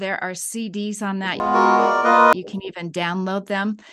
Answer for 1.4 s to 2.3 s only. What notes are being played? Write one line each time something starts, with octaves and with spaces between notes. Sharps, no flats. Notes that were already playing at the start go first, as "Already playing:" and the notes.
Already playing: G#3 B3 F4
F#4 A#4
A#4 D5
A#3 F4 B4 D#5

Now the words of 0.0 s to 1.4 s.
There are CDs on that.